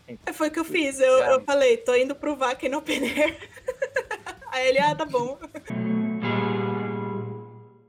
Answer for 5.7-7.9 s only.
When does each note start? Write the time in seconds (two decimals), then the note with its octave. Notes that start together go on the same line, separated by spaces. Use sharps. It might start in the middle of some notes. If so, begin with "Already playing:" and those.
Already playing: B2 F#3 A3
6.22 A#2 G3 G#4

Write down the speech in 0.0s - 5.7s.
Foi o que eu fiz. Eu, eu falei, tô indo pro Vaca no Open Air. Aí ele, ah, tá bom.